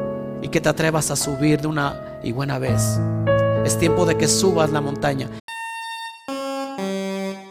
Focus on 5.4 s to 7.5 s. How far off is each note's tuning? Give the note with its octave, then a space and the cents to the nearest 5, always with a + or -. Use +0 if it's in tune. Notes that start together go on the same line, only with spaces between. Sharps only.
A#5 -40
C#4 -35
G3 -25